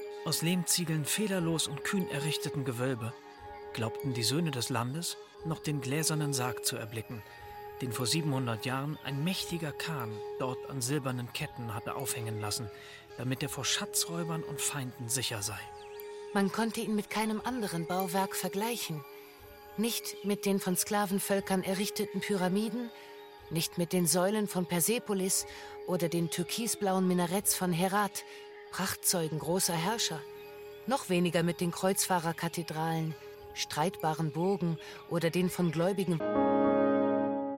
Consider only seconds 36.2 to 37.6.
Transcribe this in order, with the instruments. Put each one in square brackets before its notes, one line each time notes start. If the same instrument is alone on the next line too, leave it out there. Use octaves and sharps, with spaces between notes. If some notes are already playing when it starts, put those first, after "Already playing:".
Already playing: [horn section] A#2 G#3 D#4
[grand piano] C#4
C#4